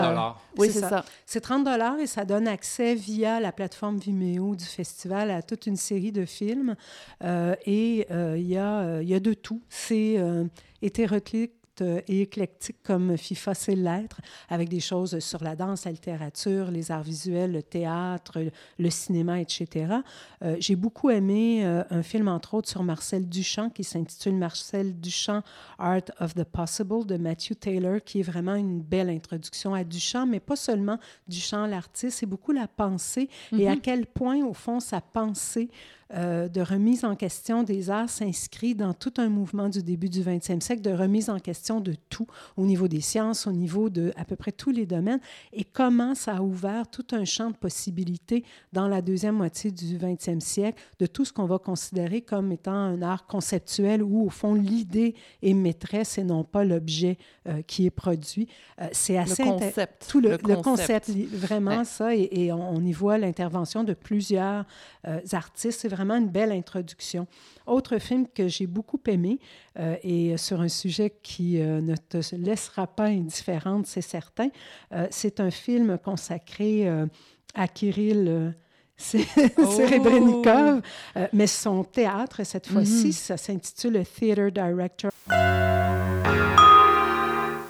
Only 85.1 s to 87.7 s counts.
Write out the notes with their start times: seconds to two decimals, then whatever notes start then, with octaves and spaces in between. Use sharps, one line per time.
85.30 F#2 E5 F5 F#6
86.25 D#2 G#4 F6
86.58 F4 G4 D#6